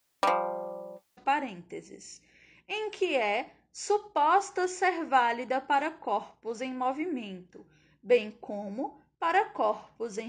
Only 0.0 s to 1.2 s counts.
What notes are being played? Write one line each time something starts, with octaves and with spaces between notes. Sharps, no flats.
F3 G3